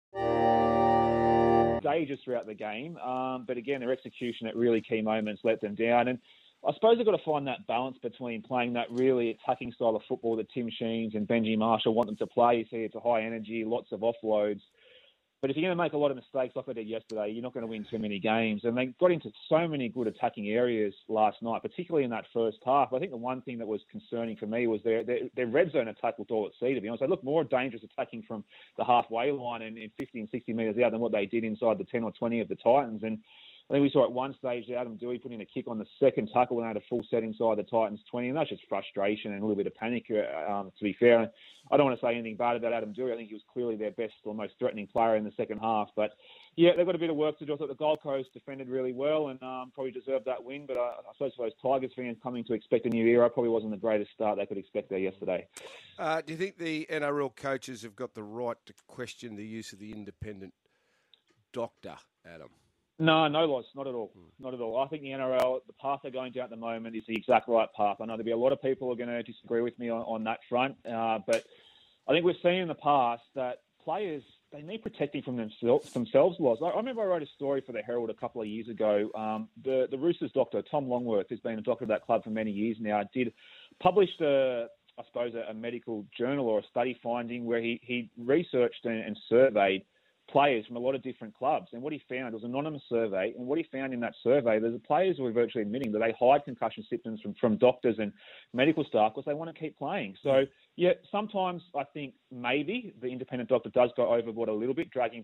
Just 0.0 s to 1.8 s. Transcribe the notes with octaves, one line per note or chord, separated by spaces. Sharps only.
D#2 A#2 G4 D5 A#5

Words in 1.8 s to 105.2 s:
stages throughout the game. Um, but again, their execution at really key moments let them down. And I suppose they've got to find that balance between playing that really attacking style of football that Tim Sheens and Benji Marshall want them to play. You see, it's a high energy, lots of offloads. But if you're going to make a lot of mistakes like I did yesterday, you're not going to win too many games. And they got into so many good attacking areas last night, particularly in that first half. I think the one thing that was concerning for me was their their, their red zone attack looked all at sea, to be honest. They looked more dangerous attacking from the halfway line and, and 50 and 60 metres out than what they did inside the 10 or 20 of the Titans. And I think we saw at one stage that Adam Doueihi put in a kick on the second tackle and had a full set inside the Titans 20, and that's just frustration and a little bit of panic, uh, um, to be fair. I don't want to say anything bad about Adam Doueihi. I think he was clearly their best or most threatening player in the second half. But, yeah, they've got a bit of work to do. I thought the Gold Coast defended really well and um, probably deserved that win, but uh, I suppose for those Tigers fans coming to expect a new era, probably wasn't the greatest start they could expect there yesterday. Uh, do you think the NRL coaches have got the right to question the use of the independent doctor, Adam? No, no loss, not at all, not at all. I think the NRL, the path they're going down at the moment is the exact right path. I know there'll be a lot of people who are going to disagree with me on, on that front, uh, but I think we've seen in the past that players they need protecting from themselves. Themselves. I I remember I wrote a story for the Herald a couple of years ago. Um, the the Roosters doctor Tom Longworth, who's been a doctor of that club for many years now, did published a I suppose a, a medical journal or a study finding where he he researched and, and surveyed players from a lot of different clubs. And what he found was an anonymous survey. And what he found in that survey, there's players who are virtually admitting that they hide concussion symptoms from, from doctors and medical staff because they want to keep playing. So, mm. yeah, sometimes I think maybe the independent doctor does go overboard a little bit, dragging